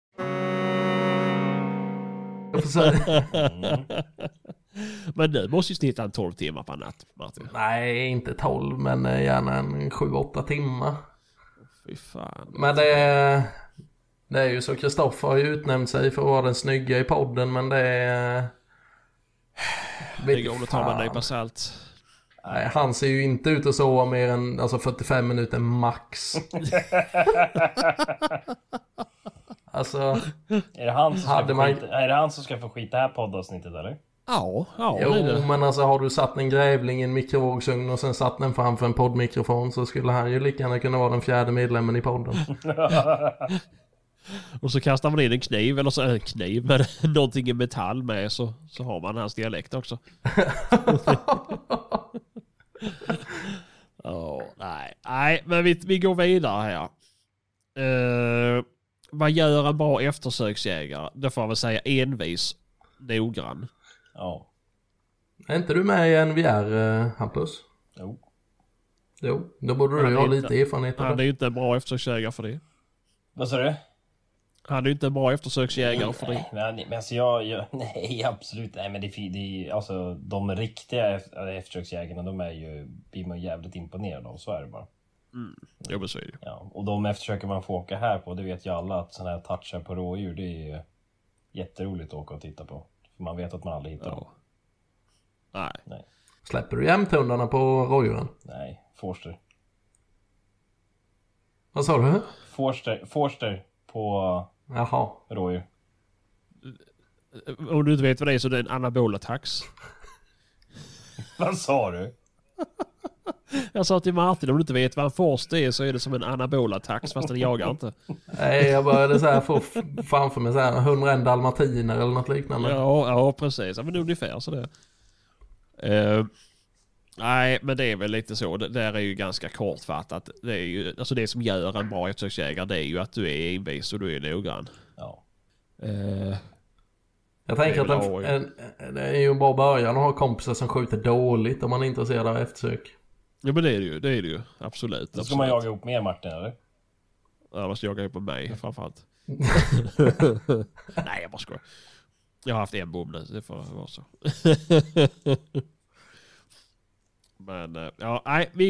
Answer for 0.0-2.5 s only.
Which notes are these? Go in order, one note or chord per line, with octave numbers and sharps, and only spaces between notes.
C#3 F#3 G3 A#3 B3